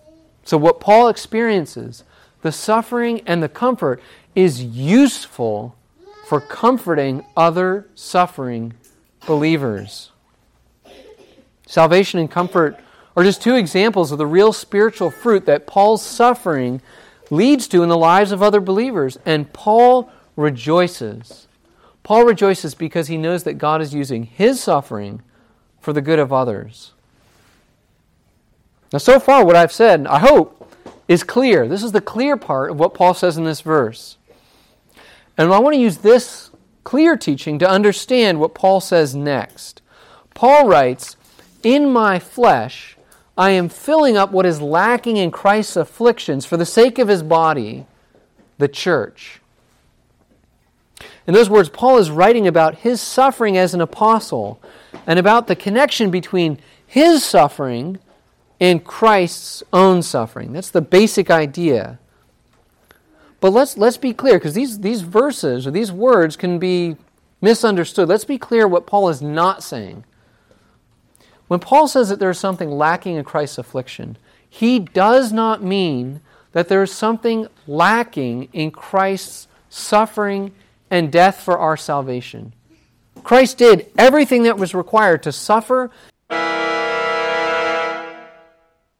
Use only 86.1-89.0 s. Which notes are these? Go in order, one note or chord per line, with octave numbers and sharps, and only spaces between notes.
E3 G3 A#3 E4 A#4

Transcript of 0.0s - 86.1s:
So, what Paul experiences, the suffering and the comfort, is useful for comforting other suffering believers. Salvation and comfort are just two examples of the real spiritual fruit that Paul's suffering leads to in the lives of other believers. And Paul rejoices. Paul rejoices because he knows that God is using his suffering for the good of others. Now, so far, what I've said, I hope, is clear. This is the clear part of what Paul says in this verse. And I want to use this clear teaching to understand what Paul says next. Paul writes, In my flesh, I am filling up what is lacking in Christ's afflictions for the sake of his body, the church. In those words, Paul is writing about his suffering as an apostle and about the connection between his suffering and Christ's own suffering. That's the basic idea. But let's, let's be clear, because these, these verses or these words can be misunderstood. Let's be clear what Paul is not saying. When Paul says that there is something lacking in Christ's affliction, he does not mean that there is something lacking in Christ's suffering and death for our salvation. Christ did everything that was required to suffer